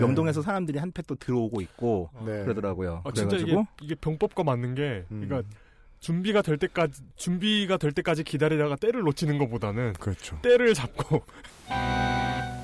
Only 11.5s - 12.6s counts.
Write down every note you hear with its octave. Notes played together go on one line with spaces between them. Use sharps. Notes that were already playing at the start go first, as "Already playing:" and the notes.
C2 B2 C4 E4 F#5 G5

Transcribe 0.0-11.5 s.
명동에서 사람들이 한팩또 들어오고 있고 네. 그러더라고요. 아, 진짜 이게, 그래가지고 이게 병법과 맞는 게, 음. 그러니까 준비가 될 때까지, 준비가 될 때까지 기다리다가 때를 놓치는 것보다는 그렇죠. 때를 잡고,